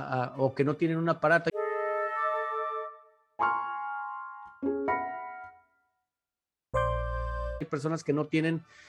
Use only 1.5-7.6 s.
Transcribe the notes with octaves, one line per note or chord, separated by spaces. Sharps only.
G#4 A4 D#5
D6
G#5 A#5 C6 C#6 F6
C#4 G#4
E5 F#5 B5 F6 A#6 C#7
A#1 C5 D5 C6 D6 G6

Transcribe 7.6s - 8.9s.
Hay personas que no tienen,